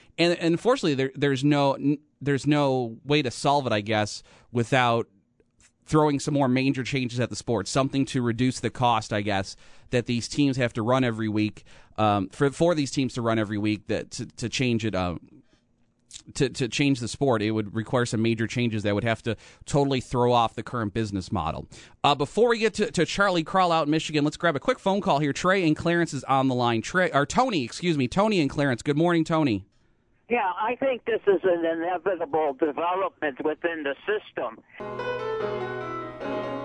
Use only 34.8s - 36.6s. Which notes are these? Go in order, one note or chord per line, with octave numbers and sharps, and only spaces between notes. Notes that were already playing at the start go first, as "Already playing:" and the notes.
Already playing: B2 G#3
B4
A4
B2 G#3 G#4
F#4
E4
D#4
B2 G#3 C#4
D#4
C#4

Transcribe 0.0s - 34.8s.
and, and unfortunately, there, there's no there's no way to solve it. I guess without throwing some more major changes at the sport, something to reduce the cost, I guess, that these teams have to run every week um, for for these teams to run every week that to, to change it. Um, to, to change the sport, it would require some major changes that would have to totally throw off the current business model. Uh, before we get to, to Charlie Krall out in Michigan, let's grab a quick phone call here. Trey and Clarence is on the line. Trey or Tony, excuse me, Tony and Clarence. Good morning, Tony. Yeah, I think this is an inevitable development within the system.